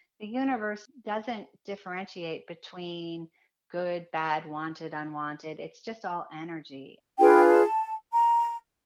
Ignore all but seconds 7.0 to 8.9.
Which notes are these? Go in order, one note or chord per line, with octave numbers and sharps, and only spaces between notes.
D4 F4 G#4 B4 G5
A5
A#5